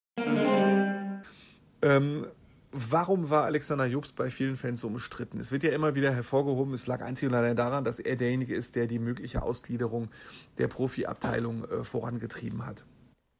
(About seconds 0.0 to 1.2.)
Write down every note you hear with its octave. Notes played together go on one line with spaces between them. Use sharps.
A#3
D3
G#3
C4
G3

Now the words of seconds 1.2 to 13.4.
Ähm, warum war Alexander Jobs bei vielen Fans so umstritten? Es wird ja immer wieder hervorgehoben, es lag einzig und allein daran, dass er derjenige ist, der die mögliche Ausgliederung der Profiabteilung äh, vorangetrieben hat.